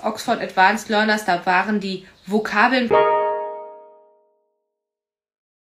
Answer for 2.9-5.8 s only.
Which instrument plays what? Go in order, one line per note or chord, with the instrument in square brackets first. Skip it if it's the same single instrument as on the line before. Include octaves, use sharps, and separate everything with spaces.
[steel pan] G#4 A#4 D#5 C#6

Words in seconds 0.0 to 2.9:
Oxford Advanced Learners, da waren die Vokabeln